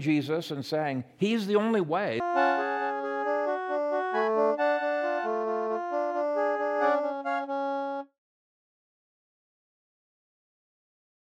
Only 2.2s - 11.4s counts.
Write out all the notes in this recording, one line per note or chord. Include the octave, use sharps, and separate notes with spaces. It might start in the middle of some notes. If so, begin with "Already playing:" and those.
Already playing: F4
C#4 F#5 A5
G#4
C#4
G#4
D4
F#4
D4
F#4
A3 G#5 B5
D4
D4 F#5 A5
D4
F4
A3
F4
F4
D4
D4
G#4
D4
C#4 D5 F#5
C#4
C#4 C#5 F5
C#4